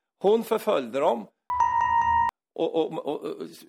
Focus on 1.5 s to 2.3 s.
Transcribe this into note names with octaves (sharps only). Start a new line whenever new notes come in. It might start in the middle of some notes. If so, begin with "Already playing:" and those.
Already playing: B5
A#5
A#5
A#5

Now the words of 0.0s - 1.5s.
Hon förföljde dem